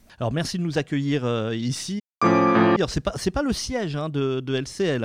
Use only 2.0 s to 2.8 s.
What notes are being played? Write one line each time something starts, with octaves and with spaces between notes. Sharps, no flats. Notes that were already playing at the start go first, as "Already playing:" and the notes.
A2 F3 C#4 D6
A2 F3 C#4